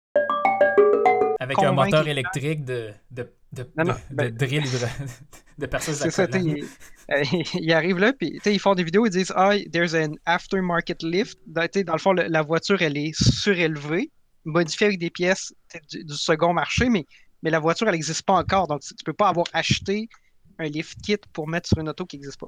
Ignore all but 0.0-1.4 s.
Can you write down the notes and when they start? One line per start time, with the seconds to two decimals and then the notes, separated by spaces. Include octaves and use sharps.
0.16 D5
0.30 D6
0.45 G5
0.61 D5
0.78 G#4
0.93 A#4
1.06 F#5
1.21 A4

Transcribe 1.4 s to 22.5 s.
Avec un moteur électrique de, de, de, Non, non, de- ben- de drill de, à C'est ça, ils, ils arrivent là, puis ils font des vidéos, ils disent Ah, there's an aftermarket lift. Dans, sais, dans le fond, le- la voiture, elle est surélevée, modifiée avec des pièces du, du second marché, mais, mais la voiture, elle n'existe pas encore. Donc, tu peux pas avoir acheté un lift kit pour mettre sur une auto qui n'existe pas.